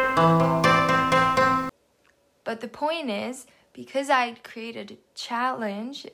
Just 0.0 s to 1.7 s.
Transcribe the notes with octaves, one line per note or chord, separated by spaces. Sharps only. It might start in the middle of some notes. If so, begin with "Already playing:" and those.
Already playing: C4 C5
E3
C3
C4 D5
C4
C4
C4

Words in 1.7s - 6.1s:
But the point is, because I created a challenge